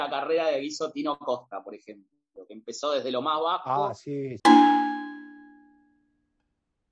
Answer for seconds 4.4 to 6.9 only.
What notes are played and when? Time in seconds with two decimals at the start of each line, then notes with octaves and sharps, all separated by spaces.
4.45 A#3 D4 E4 G#5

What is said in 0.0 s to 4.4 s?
la carrera de Guiso Tino Costa, por ejemplo que empezó desde lo más bajo ah,